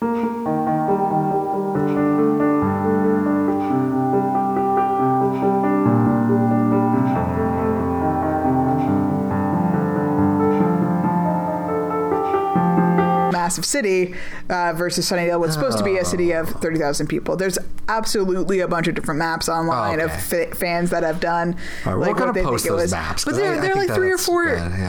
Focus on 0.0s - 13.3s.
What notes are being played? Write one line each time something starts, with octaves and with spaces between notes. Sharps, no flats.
A#3
A#3
D#3
D#3
G3
D#3
G3
G3
D3
D4
A3
D4
G2
A3
A3
D4
G4
C3
C3
G3
G4
G4
G4
C3
G3
G3
D4
A#2
A#2
G3
D4
G3
C3
F2
A3
A3
F2
D#3
D#3
C3
D3
G2
D3
G2
F3
D3
D3
G2
A4
F3
F3
F3
D#4
D#4
A4
A4
G4
G4
F3
F3
G4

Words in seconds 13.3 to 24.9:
massive city, uh, versus Sunnydale, what's supposed to be a city of thirty thousand people. There's absolutely a bunch of different maps online Oh, okay. of fa- fans that have done right, we're like gonna post those was. maps, but 'cause they're I- they're think like three or that's four yeah.